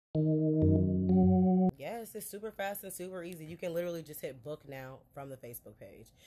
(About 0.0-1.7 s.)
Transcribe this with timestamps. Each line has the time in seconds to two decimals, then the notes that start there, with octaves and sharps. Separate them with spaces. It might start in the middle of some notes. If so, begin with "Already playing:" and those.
0.15 D#3
0.62 F#2
1.09 F#3